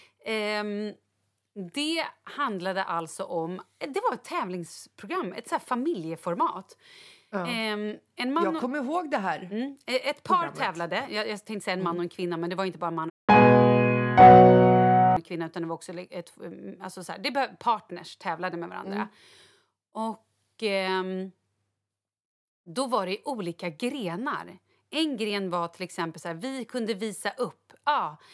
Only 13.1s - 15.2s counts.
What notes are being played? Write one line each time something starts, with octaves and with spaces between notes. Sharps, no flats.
B2 G#3 G#5
B2 F#3 F#5